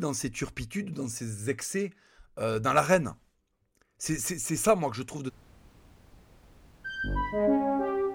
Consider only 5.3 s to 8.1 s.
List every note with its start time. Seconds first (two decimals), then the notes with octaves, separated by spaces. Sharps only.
6.84 G6
7.03 G1
7.15 B5
7.32 G#3
7.47 C#4
7.79 G4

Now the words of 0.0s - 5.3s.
dans ses turpitudes, dans ses excès dans l'arène. C'est ça, moi, que je trouve de